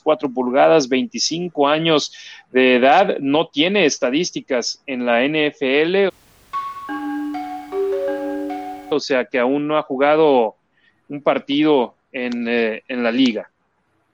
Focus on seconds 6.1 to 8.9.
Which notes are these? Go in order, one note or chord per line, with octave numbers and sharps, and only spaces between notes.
C#6
D4
F#5
G4
C#5
D4
F#5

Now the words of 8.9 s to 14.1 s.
o sea que aún no ha jugado un partido en, eh, la liga.